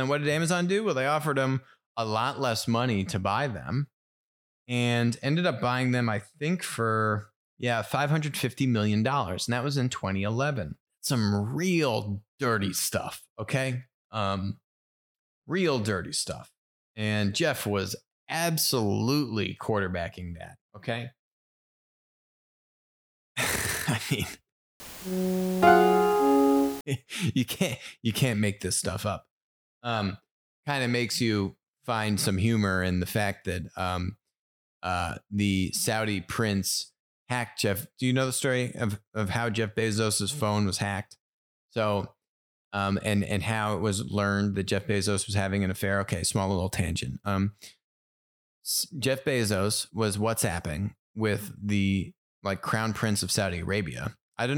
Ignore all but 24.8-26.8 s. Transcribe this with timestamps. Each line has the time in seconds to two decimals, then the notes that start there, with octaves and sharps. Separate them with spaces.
25.04 F#3
25.63 F4 G#4 F#5
26.21 C#4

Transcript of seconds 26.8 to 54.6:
you can't you can't make this stuff up. Um, kind of makes you find some humor in the fact that um, uh, the Saudi prince hacked Jeff. Do you know the story of, of how Jeff Bezos' phone was hacked? So, um, and and how it was learned that Jeff Bezos was having an affair. Okay, small little tangent. Um, Jeff Bezos was WhatsApping with the like crown prince of Saudi Arabia. I don't